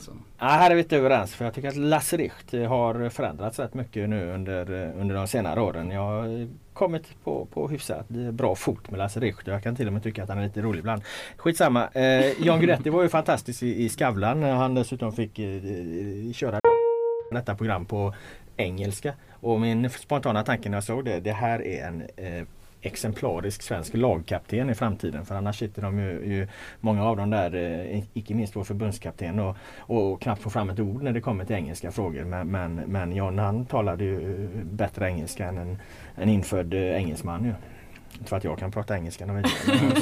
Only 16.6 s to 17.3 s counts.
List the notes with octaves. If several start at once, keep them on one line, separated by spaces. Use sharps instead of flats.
A#4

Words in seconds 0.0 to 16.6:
Så. Ja, här är vi inte överens för jag tycker att Lasse Richt har förändrats rätt mycket nu under, eh, under de senare åren. Jag har kommit på, på hyfsat bra fot med Lasse Richt och jag kan till och med tycka att han är lite rolig ibland. Skitsamma. Eh, Jan Guidetti var ju fantastisk i, i Skavlan när han dessutom fick eh, köra